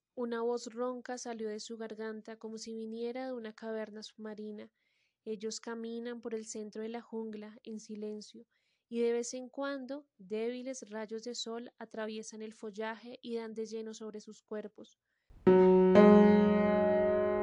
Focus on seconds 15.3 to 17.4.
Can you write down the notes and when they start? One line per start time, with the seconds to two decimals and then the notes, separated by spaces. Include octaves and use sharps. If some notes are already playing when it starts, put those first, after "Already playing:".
15.47 F#3
15.95 G#3